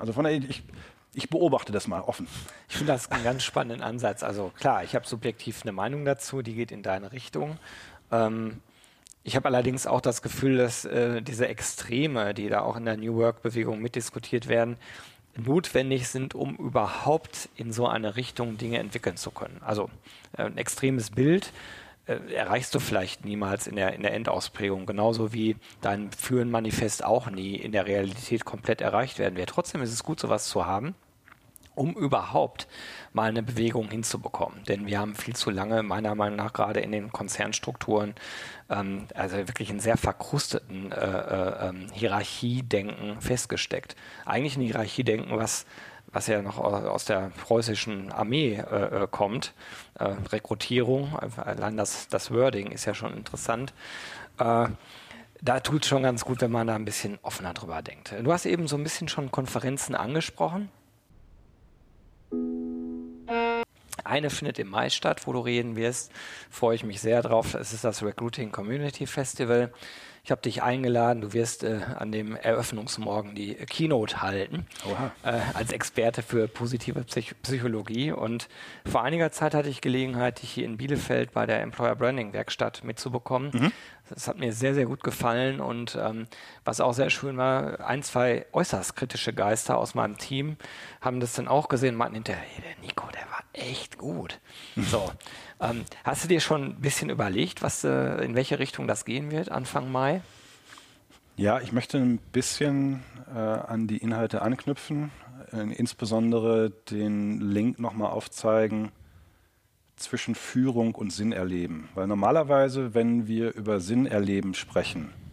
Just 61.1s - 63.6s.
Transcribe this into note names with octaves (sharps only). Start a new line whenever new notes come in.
B3 E4 G#4
A#3 F5 F6 G6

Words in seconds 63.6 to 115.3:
Eine findet im Mai statt, wo du reden wirst. Freue ich mich sehr drauf. Es ist das Recruiting Community Festival. Ich habe dich eingeladen. Du wirst äh, an dem Eröffnungsmorgen die Keynote halten äh, als Experte für positive Psych Psychologie. Und vor einiger Zeit hatte ich Gelegenheit, dich hier in Bielefeld bei der Employer Branding Werkstatt mitzubekommen. Das hat mir sehr, sehr gut gefallen. Und ähm, was auch sehr schön war, ein, zwei äußerst kritische Geister aus meinem Team haben das dann auch gesehen und meinten hinterher, hey, der Nico, der war echt gut. So, ähm, hast du dir schon ein bisschen überlegt, was, äh, in welche Richtung das gehen wird Anfang Mai? Ja, ich möchte ein bisschen äh, an die Inhalte anknüpfen, äh, insbesondere den Link nochmal aufzeigen zwischen Führung und Sinnerleben. Weil normalerweise, wenn wir über Sinnerleben sprechen